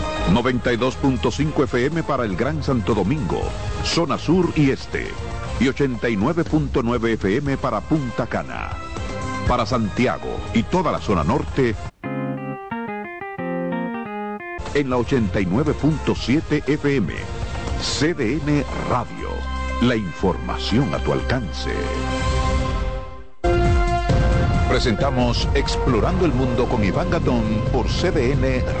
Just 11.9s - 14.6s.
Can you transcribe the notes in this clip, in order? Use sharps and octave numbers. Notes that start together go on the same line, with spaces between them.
C#3 G#3 C4 F4
G4
A#3 A#4
G#3 G#4
F4
G4
F3 C4 G4
A#3 A#4
G4
G#3 G#4
F4